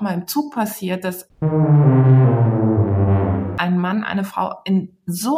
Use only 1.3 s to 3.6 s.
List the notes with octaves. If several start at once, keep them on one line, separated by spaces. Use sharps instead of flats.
D#3
D3
C3
C3
A#2
A2
G2
G2
F2